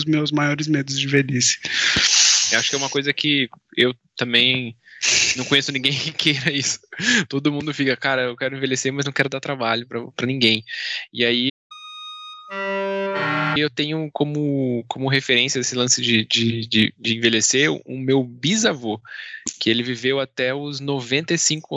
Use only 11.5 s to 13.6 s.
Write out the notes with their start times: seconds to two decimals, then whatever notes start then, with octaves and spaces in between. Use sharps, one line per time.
11.71 D#6
12.50 G3 G4
13.14 B2 D#3 D4 D#5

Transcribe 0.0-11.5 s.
meus maiores medos de velhice. Eu acho que é uma coisa que eu também não conheço ninguém que queira isso. Todo mundo fica, cara, eu quero envelhecer, mas não quero dar trabalho para ninguém. E aí